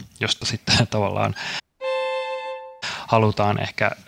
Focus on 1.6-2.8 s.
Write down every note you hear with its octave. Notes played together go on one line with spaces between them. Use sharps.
C5 A5